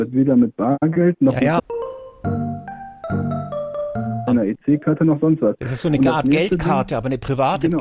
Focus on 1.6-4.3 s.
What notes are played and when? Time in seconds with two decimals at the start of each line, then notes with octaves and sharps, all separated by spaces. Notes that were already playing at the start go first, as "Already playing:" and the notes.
1.70 A#4
1.82 C5
2.24 G2 D3 G3 A#3 F5
2.68 G5
3.04 E5
3.10 G2 D3 G3 A#3 F5
3.31 E5
3.52 D5
3.74 D5
3.95 A#2 A3 F5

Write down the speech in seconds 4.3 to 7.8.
deiner EC-Karte noch sonst was. Das ist so eine Und Art Geldkarte, aber eine private Genau.